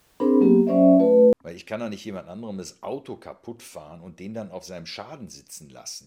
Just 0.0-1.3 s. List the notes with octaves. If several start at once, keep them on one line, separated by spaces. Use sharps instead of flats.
C4 D4 G#4 A#4 C5 B5
F#3 A#3 B3 G4
F#3 C#4 C5 D5 E5
A3 F4 B4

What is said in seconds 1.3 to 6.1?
Weil ich kann doch nicht jemand anderem das Auto kaputt fahren und den dann auf seinem Schaden sitzen lassen.